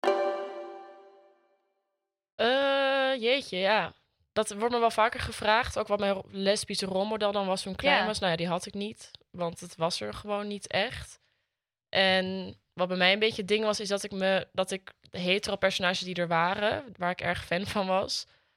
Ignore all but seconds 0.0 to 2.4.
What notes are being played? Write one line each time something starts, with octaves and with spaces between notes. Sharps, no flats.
F4 G4 D5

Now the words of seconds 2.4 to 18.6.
Jeetje, ja. Dat wordt me wel vaker gevraagd. Ook wat mijn lesbische rolmodel dan was toen ik klein Ja. was. Nou ja, die had ik niet. Want het was er gewoon niet echt. En wat bij mij een beetje het ding was, is dat ik me dat ik de hetero personages die er waren, waar ik erg fan van was,